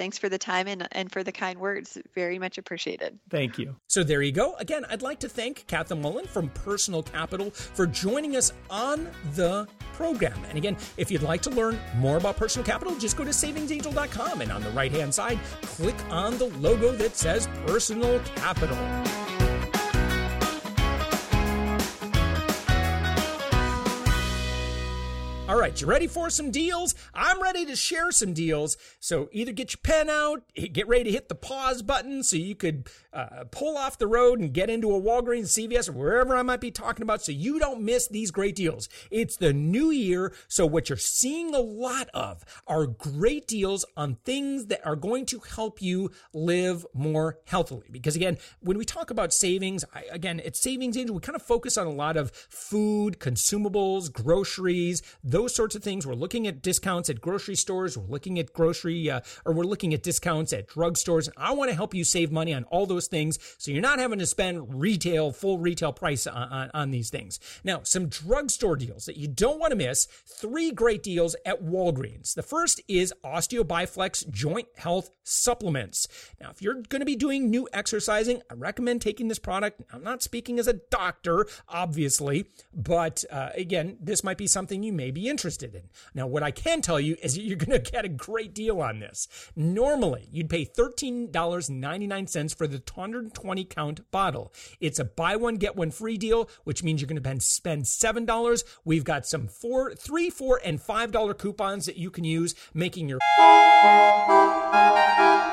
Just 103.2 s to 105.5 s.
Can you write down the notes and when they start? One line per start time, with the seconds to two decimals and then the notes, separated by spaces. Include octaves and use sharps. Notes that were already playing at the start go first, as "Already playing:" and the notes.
Already playing: F5 G#5
103.38 E4 G#4
103.83 G#3
104.28 E4 G4
104.72 G#3 F5 G#5
104.95 G5 A#5
105.08 A#5
105.17 E4 G4 F5 G#5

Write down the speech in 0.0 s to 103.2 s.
Thanks for the time and, and for the kind words. Very much appreciated. Thank you. So there you go. Again, I'd like to thank Katha Mullen from Personal Capital for joining us on the program. And again, if you'd like to learn more about personal capital, just go to savingsangel.com and on the right hand side, click on the logo that says Personal Capital. All right, you ready for some deals? I'm ready to share some deals. So either get your pen out, get ready to hit the pause button so you could uh, pull off the road and get into a Walgreens, CVS, or wherever I might be talking about so you don't miss these great deals. It's the new year, so what you're seeing a lot of are great deals on things that are going to help you live more healthily. Because again, when we talk about savings, I, again, it's Savings Angel, we kind of focus on a lot of food, consumables, groceries, those sorts of things. We're looking at discounts at grocery stores. We're looking at grocery, uh, or we're looking at discounts at drugstores. I want to help you save money on all those things. So you're not having to spend retail, full retail price on, on, on these things. Now, some drugstore deals that you don't want to miss. Three great deals at Walgreens. The first is Osteo Bi-Flex Joint Health Supplements. Now, if you're going to be doing new exercising, I recommend taking this product. I'm not speaking as a doctor, obviously, but uh, again, this might be something you may be interested in. Now, what I can tell you is you're going to get a great deal on this. Normally, you'd pay $13.99 for the 220 count bottle. It's a buy one, get one free deal, which means you're going to spend $7. We've got some four, three, four, and $5 coupons that you can use, making your